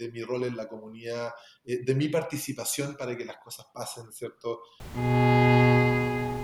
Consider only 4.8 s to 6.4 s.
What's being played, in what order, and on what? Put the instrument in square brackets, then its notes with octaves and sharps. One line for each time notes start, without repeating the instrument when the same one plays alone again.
[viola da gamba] B2 G#4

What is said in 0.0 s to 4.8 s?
de, mi rol en la comunidad, eh, de mi participación para que las cosas pasen, ¿cierto?